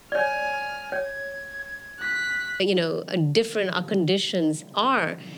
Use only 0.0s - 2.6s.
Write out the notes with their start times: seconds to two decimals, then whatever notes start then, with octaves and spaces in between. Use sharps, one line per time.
0.12 C#5 D5 G#5 F6
0.92 C#5 G#6
1.99 F#6 B6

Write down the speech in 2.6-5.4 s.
you know uh, different our conditions are